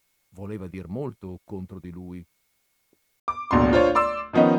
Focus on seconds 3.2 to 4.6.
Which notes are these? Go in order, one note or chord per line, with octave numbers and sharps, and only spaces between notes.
D6
D1 A#1 B2 D4 C6
D4 F4 C5 C#5
D5 C6 D6 E6
D#3 F3 B3 C#4 D#4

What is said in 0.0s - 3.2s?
voleva dir molto contro di lui.